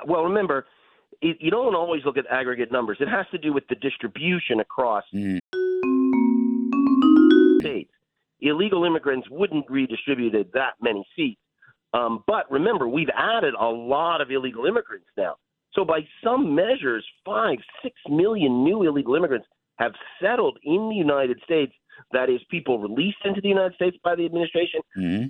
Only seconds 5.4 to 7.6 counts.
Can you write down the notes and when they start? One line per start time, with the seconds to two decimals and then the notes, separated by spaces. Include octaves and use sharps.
5.53 F#4
5.83 C4
6.13 A#3
6.73 C#4
6.87 C4
7.02 D#4
7.17 F4
7.31 F#4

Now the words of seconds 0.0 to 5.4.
Well, remember, it, you don't always look at aggregate numbers. It has to do with the distribution across Mm.